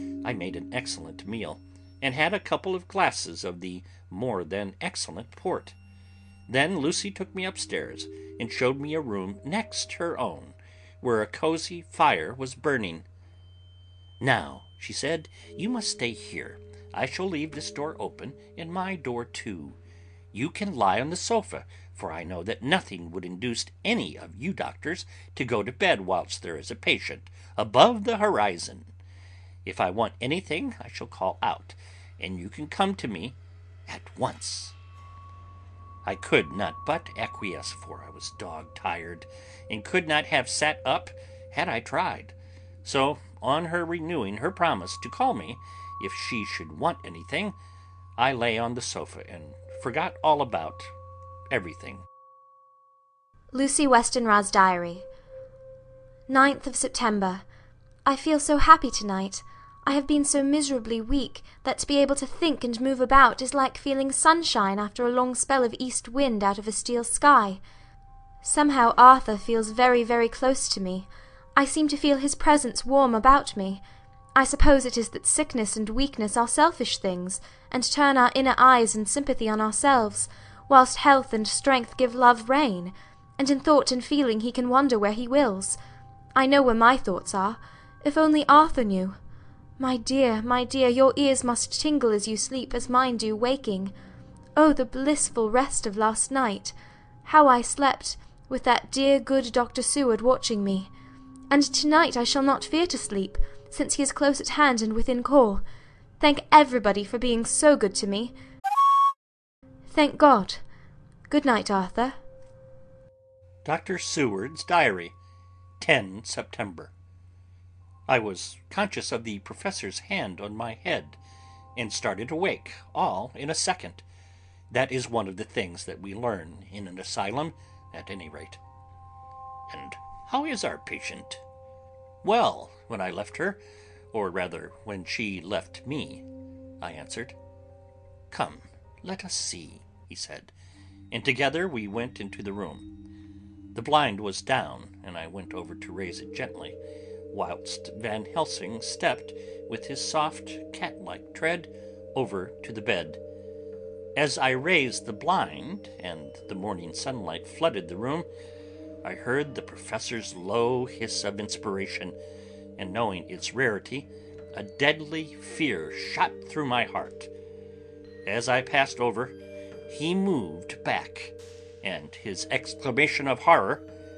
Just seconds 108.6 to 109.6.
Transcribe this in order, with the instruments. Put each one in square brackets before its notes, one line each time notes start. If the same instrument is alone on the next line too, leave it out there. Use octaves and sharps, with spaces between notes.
[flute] G5
G#5
C#6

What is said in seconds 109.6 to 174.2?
Thank God. Good night, Arthur. Dr. Seward's Diary, 10 September. I was conscious of the Professor's hand on my head, and started awake, all in a second. That is one of the things that we learn in an asylum, at any rate. "And how is our patient?" "Well, when I left her, or rather when she left me," I answered. "Come, let us see," he said, and together we went into the room. The blind was down, and I went over to raise it gently, whilst Van Helsing stepped, with his soft cat like tread, over to the bed. As I raised the blind, and the morning sunlight flooded the room, I heard the Professor's low hiss of inspiration, and knowing its rarity, a deadly fear shot through my heart. As I passed over, he moved back, and his exclamation of horror,